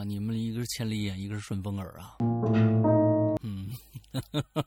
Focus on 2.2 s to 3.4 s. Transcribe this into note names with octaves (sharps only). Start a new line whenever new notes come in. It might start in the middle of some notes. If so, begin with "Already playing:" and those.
Already playing: A#2
A2
D#4